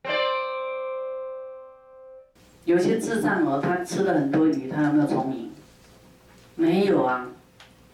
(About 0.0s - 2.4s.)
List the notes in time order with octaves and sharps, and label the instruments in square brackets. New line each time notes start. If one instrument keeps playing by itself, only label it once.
[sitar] C4 C5 D5